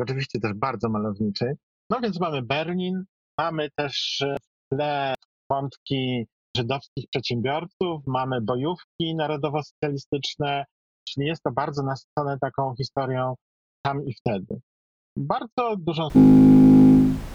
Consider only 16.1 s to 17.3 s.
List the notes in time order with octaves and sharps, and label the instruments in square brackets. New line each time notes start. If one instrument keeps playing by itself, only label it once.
[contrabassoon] G#1